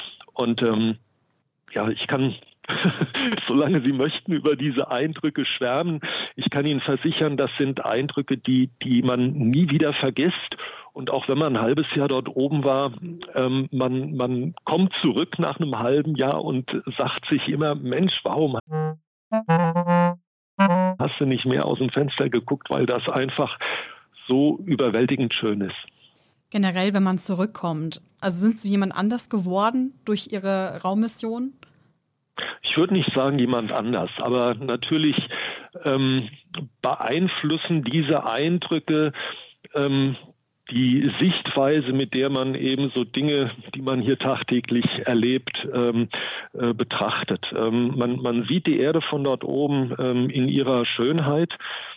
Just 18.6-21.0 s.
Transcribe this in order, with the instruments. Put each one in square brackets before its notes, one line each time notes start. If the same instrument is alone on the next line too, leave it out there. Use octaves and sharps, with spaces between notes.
[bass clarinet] D#3
A3
E3
F3
E3
F3
F3
G3
F3
F#3